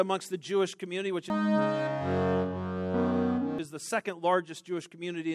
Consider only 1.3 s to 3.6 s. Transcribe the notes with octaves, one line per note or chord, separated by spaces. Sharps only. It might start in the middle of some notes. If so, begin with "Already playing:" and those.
Already playing: G#3 D#4
C#3
F#2
F#2
D#3 B3
D#3 C#4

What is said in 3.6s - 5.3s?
is the second largest Jewish community